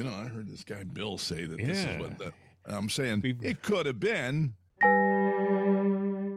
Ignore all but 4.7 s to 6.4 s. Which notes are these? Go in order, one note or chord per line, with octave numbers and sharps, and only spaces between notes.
G3 B4 G#5 A#6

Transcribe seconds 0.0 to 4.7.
know, I heard this guy Bill say that this is what the, I'm saying. It could have been